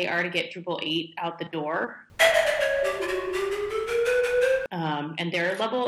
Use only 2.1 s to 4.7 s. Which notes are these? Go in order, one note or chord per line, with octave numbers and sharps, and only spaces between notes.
E5
D#5
D5
C#5
G4
F4
F#4
G4
G#4
A4
A#4
B4
B4
C5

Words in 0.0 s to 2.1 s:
they are to get Drupal 8 out the door